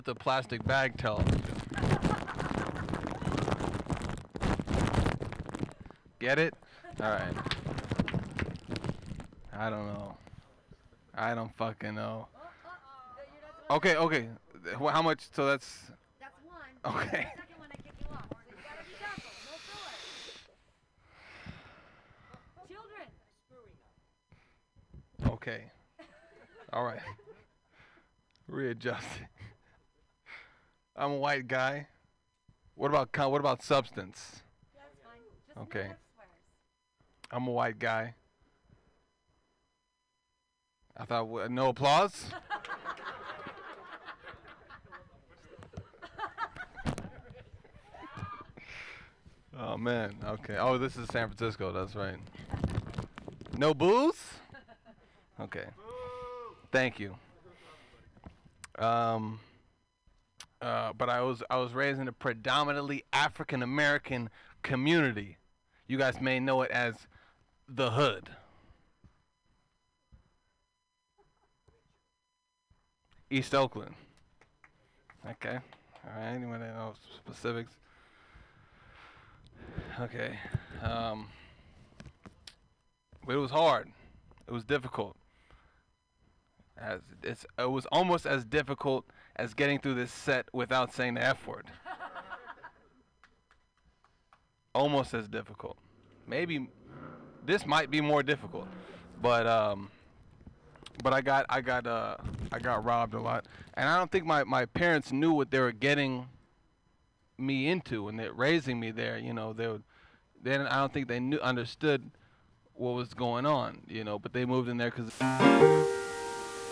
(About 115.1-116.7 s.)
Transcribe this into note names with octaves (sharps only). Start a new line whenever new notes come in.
C3
G3 A#3 C#4 F4
D#3 G4 A#4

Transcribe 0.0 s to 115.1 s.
the plastic bag tell. Get it? All right. I don't know. I don't fucking know. Okay, okay. How much? So that's. That's one. Okay. The second one I kick you off. So you gotta be careful. No Children. Okay. All right. Readjusting. I'm a white guy. What about con- what about substance? Okay. I'm a white guy. I thought w- no applause. oh man. Okay. Oh, this is San Francisco. That's right. No booze. Okay. Thank you. Um. Uh, but I was I was raised in a predominantly African American community. You guys may know it as the hood. East Oakland. Okay. All right. Anyone that knows specifics? Okay. Um. But it was hard. It was difficult. As it's it was almost as difficult as getting through this set without saying the F word. almost as difficult. Maybe this might be more difficult, but um, but I got I got uh I got robbed a lot, and I don't think my my parents knew what they were getting me into when they're raising me there. You know, they would, didn't, I don't think they knew understood what was going on. You know, but they moved in there because